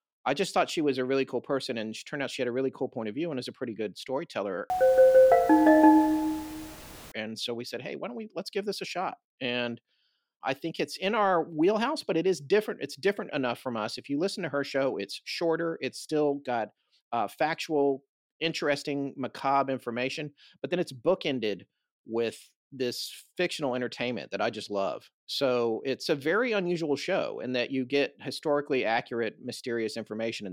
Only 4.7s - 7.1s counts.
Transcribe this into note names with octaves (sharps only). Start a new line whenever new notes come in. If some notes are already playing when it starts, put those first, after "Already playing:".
Already playing: F#5
C5
C5
C5
A#4 F5
D#4
D#4 D#5
D#4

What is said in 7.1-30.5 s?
And so we said, "Hey, why don't we let's give this a shot?" And I think it's in our wheelhouse, but it is different. It's different enough from us. If you listen to her show, it's shorter. It's still got uh, factual, interesting, macabre information, but then it's bookended with this fictional entertainment that I just love. So it's a very unusual show in that you get historically accurate, mysterious information in